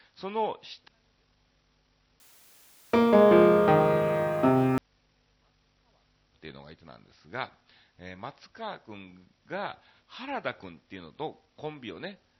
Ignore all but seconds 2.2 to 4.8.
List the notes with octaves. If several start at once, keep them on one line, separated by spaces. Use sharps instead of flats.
A#3
G#3
F3
D#3
C3